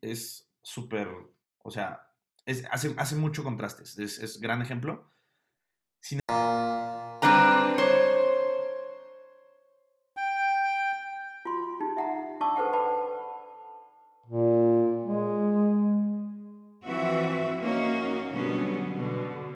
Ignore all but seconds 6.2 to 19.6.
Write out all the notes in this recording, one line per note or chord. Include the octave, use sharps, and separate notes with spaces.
A#2
G3 C4 D4 B4 A#5
C5 C#5
G5
F4 F#4 C6
D#4 G4
E5 F#5 A#5
D4 D5 A5 C#6 D6 E6
A4 B4 C5 F#5 G5
D5 F#5 G5 A5 B5
A#2
G#3
E3 F3 C4 F#4 E5
A#3 C#4 D#4 F#4
B2 D3 F#3 G3 B3 C#4
B2 D3